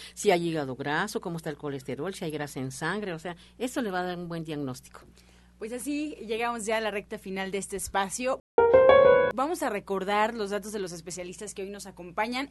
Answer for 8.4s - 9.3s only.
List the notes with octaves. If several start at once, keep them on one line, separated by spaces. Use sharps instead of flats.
A#4
C5
C#5
B4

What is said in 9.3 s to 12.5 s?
Vamos a recordar los datos de los especialistas que hoy nos acompañan.